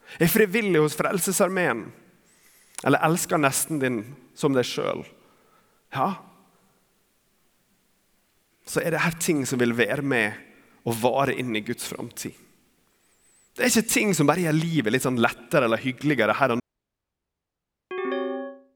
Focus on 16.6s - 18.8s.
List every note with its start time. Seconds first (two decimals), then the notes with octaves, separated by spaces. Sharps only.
17.91 F#4
17.98 G4
18.05 C4
18.12 C#5